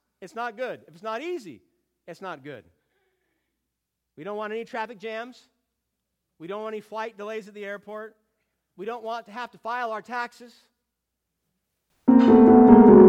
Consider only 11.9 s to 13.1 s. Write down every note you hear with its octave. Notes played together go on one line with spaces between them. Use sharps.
A#3 C4
A3 B3
A3 B3
G#3 A#3
F#3 G#3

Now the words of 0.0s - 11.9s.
it's not good. If it's not easy, it's not good. We don't want any traffic jams. We don't want any flight delays at the airport. We don't want to have to file our taxes.